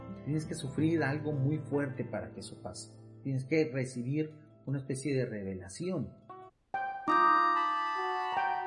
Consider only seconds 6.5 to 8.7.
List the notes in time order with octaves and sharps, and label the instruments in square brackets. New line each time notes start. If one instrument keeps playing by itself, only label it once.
[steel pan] G5
[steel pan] D#4 [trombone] F4 [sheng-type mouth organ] A#5 [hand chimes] D6 D#6 G6
[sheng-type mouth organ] A5 B5
[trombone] F#4
[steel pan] G5 A#5